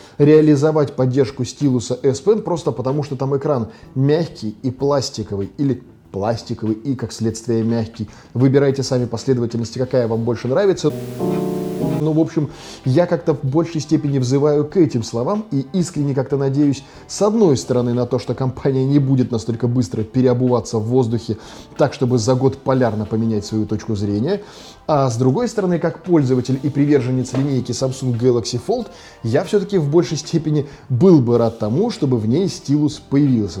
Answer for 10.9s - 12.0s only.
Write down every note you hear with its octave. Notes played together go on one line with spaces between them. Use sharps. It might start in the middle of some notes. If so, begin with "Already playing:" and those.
Already playing: B2 G3 A#3 D#4 F#4
D#3 F#3 A3 D4 F4
C#3 E3 G3 A#3 D#4